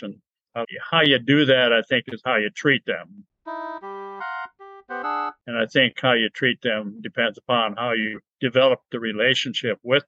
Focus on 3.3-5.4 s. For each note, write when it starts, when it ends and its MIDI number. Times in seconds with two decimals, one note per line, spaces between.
3.46 3.77 63
3.46 3.77 64
3.82 4.19 55
3.82 4.19 67
4.20 4.45 77
4.20 4.45 78
4.20 4.45 82
4.20 4.45 84
4.60 4.80 67
4.90 5.02 59
4.90 5.02 67
4.90 5.02 72
4.90 5.02 78
5.03 5.29 62
5.03 5.29 68
5.03 5.29 78
5.03 5.29 88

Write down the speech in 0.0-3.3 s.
and how you do that, I think, is how you treat them.